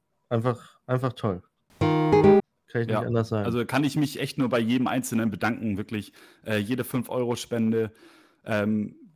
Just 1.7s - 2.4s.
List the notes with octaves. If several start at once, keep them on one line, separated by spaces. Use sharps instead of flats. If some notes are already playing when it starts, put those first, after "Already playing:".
D#3 F4
G#4
G#3 G4